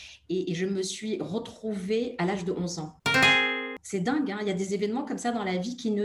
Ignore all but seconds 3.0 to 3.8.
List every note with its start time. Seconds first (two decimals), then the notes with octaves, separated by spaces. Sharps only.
3.06 A#4
3.14 C4
3.22 G#4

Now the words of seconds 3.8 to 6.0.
C'est dingue, hein il y a des événements comme ça dans la vie qui ne